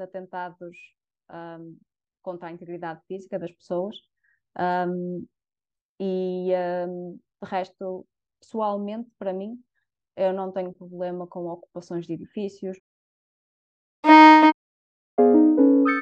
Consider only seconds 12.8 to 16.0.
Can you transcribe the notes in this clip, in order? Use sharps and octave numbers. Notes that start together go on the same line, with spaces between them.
D#4
B3 G#4 C5 D5 F5
D#4
C#4 A4 B4
D#6 E6 G6 A6 C#7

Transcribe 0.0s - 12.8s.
atentados um, contra a integridade física das pessoas. Um, e, um, de resto, pessoalmente, para mim, eu não tenho problema com ocupações de edifícios,